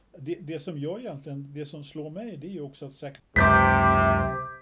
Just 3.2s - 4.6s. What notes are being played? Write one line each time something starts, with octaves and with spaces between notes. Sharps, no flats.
C#2 F#2 C3 D6 G6 B6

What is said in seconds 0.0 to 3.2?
det, det som jag egentligen, det som slår mig det är ju också att Zac